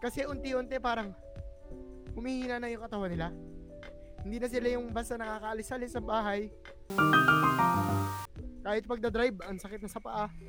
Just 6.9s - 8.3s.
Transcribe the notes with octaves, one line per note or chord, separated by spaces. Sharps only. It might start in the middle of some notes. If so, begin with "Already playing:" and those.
Already playing: G3
D#3 D6 F6
C3 D#6 G6
D#3 D6 F6
C3 C6 D#6
F3 A#5 D6
G2
G2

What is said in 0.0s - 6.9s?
Kasi unti-unti parang humihina na yung katawan nila. Hindi na sila yung basta nakakaalis-alis sa bahay.